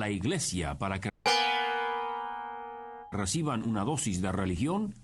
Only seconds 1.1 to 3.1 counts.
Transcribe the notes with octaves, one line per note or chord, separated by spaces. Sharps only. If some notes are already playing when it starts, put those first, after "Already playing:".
A#3 B3 G#5 G7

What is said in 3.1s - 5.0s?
reciban una dosis de religión,